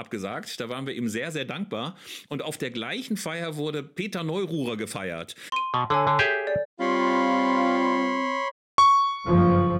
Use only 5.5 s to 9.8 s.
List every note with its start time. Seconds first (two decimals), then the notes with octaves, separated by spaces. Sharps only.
5.52 C6 D#7
5.74 B2
5.90 D3 A4 C#5 G#5
6.07 D3
6.19 G4 G#4 E5 G6
6.47 D5
6.80 G3 C4 F4 C#5 B5 C6
8.78 C#6
9.25 F#1 G2 F3